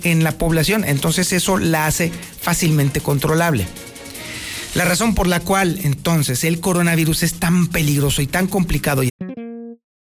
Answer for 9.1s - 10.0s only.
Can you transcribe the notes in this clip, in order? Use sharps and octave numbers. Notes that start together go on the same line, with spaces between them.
F#3
C4
A#3